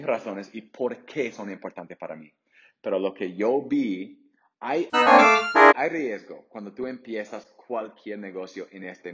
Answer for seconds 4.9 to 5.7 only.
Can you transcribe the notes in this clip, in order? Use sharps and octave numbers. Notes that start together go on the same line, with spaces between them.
B3 D#4 E6 F#6
A#3 C4 D4 C#5 G#5
A3 F5 D6 E6
F6
D4 E4 F4 G#4 A#4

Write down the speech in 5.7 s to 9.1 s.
hay riesgo cuando tú empiezas cualquier negocio en este